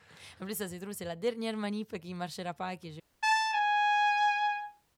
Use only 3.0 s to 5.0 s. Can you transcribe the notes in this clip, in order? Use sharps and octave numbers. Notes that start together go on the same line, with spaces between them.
A5
G#5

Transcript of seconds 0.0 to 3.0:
En plus, ça se trouve, c'est la dernière manip qui ne marchera pas que je